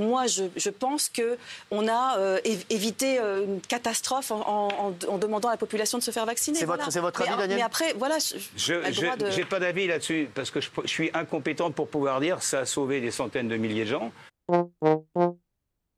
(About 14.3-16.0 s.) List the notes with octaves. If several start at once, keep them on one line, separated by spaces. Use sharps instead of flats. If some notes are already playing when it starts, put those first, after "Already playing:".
F3
D#3
F3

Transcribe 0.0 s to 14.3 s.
je, je pense que on a euh, év- évité euh, une catastrophe en, en- en- en demandant à la population de se faire vacciner. C'est votre- voilà. c'est votre mais, avis, Daniel Mais après, voilà, je, Je de- n'ai pas d'avis là-dessus, parce que je, je suis incompétent pour pouvoir dire ça a sauvé des centaines de milliers de gens.